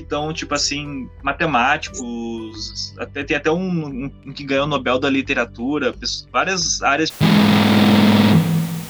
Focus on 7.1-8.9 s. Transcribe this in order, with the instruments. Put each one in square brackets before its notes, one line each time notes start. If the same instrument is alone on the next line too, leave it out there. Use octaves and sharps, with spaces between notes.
[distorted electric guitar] G#2 E3